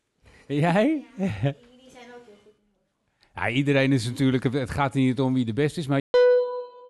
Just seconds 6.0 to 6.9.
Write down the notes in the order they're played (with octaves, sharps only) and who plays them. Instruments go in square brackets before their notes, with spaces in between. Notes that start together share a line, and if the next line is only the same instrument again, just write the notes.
[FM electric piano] B4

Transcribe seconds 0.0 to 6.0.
Jij? Jullie zijn ook heel goed. Ja, iedereen is natuurlijk, het gaat niet om wie de beste is, maar